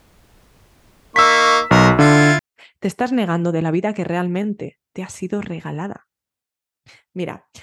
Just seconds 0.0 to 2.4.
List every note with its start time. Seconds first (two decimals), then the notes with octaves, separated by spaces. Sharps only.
1.16 A#3 D#4 C#6 E6 B6
1.71 B1 A#4
1.99 D3 E4 F4